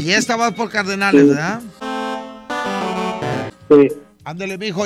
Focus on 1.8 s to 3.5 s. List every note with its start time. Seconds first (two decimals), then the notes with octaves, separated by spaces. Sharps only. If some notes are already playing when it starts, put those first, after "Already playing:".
Already playing: A3 C4
2.50 B3 D4
2.65 G3 B3
2.81 F#3 A3
2.96 F#3 A3
3.22 B2 D3
3.32 A2 C3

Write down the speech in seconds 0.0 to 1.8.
Y esta va por Cardenales, Sí. ¿verdad?